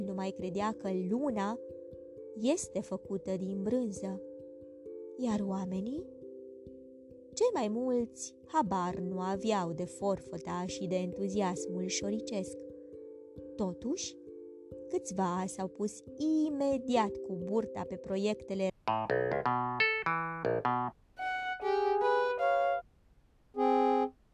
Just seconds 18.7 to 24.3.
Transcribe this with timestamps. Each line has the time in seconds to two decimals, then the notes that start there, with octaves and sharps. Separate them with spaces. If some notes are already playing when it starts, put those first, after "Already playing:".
18.88 A2
19.10 B1
19.32 C#2
19.46 B2
19.80 A4
20.06 E3
20.45 A#1
20.65 B2
21.19 F#5
21.63 G4 G#4
22.02 B4
22.41 C#5 F5
23.57 C4 G#4